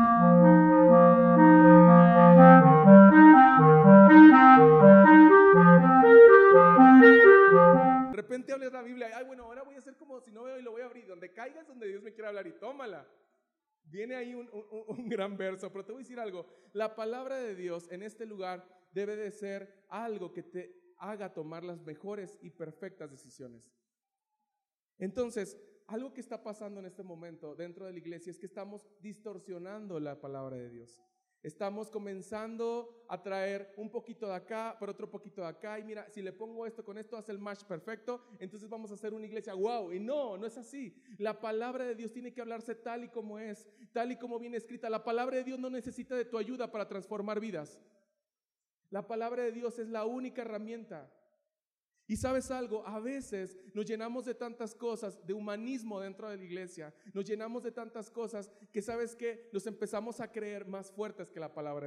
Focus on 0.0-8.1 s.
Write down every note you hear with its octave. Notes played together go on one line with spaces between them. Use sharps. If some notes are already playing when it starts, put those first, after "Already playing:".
Already playing: A#3
F3
D#4
F3
A#3
F3
D#4
F3
A#3
F3
C4
D#3
G3
D#4
C4
D#3
G3
D#4
C4
D#3
G3
D#4
G4
F3
C4
A#4
G4
F3
C4
A#4
G4
F3
C4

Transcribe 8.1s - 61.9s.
repente hablas la Biblia, ay, bueno, ahora voy a hacer como si no veo y lo voy a abrir. Donde caigas, donde Dios me quiera hablar y tómala. Viene ahí un, un, gran verso, pero te voy a decir algo. La palabra de Dios en este lugar debe de ser algo que te haga tomar las mejores y perfectas decisiones. Entonces, algo que está pasando en este momento dentro de la iglesia es que estamos distorsionando la palabra de Dios. Estamos comenzando a traer un poquito de acá, pero otro poquito de acá. Y mira, si le pongo esto con esto, hace el match perfecto. Entonces vamos a hacer una iglesia wow. Y no, no es así. La palabra de Dios tiene que hablarse tal y como es, tal y como viene escrita. La palabra de Dios no necesita de tu ayuda para transformar vidas. La palabra de Dios es la única herramienta. Y sabes algo, a veces nos llenamos de tantas cosas, de humanismo dentro de la iglesia, nos llenamos de tantas cosas que sabes que nos empezamos a creer más fuertes que la palabra